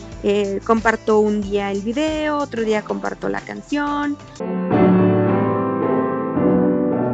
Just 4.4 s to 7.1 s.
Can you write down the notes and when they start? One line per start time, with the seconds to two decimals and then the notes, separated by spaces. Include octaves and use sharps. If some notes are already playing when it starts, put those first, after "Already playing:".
Already playing: F#3 A3 C4 F#4 C5
4.71 A2 F#3 A3 D4
5.26 E3 G3 C4
5.81 E3 A3 C4 G4 C5
6.35 E2 D3 F#3 B3 D4
6.91 B2 A3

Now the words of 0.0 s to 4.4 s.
eh, comparto un día el video, otro día comparto la canción,